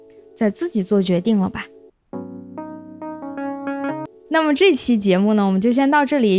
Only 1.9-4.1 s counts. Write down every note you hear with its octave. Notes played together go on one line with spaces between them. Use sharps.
G#2 F#3 B3 C#4
D#4
D#4
C#4
C#4
C#4
C#4
C#3 D#4